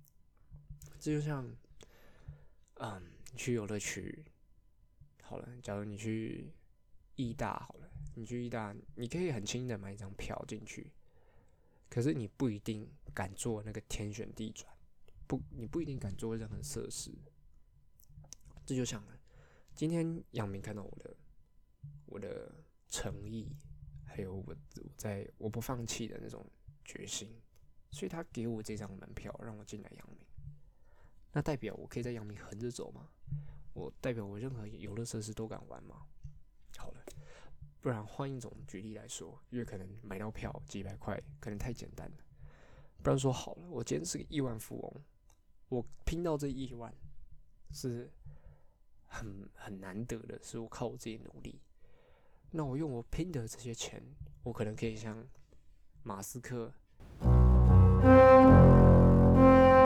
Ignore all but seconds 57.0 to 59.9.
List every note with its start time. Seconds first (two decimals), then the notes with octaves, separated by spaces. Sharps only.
57.22 B1
57.66 F#2
58.02 C4
58.48 F1
59.36 C4